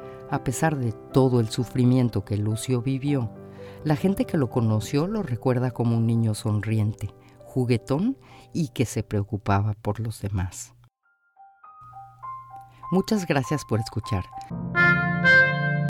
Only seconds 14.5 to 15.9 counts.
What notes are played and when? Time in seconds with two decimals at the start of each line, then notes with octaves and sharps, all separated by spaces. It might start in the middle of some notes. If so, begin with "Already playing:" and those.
Already playing: G1 C2 G2 A#2 F3 A#3
14.76 F2 D3 F3 C4 F4
15.24 G2 D3 F3 C5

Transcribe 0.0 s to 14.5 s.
A pesar de todo el sufrimiento que Lucio vivió, la gente que lo conoció lo recuerda como un niño sonriente, juguetón y que se preocupaba por los demás. Muchas gracias por escuchar.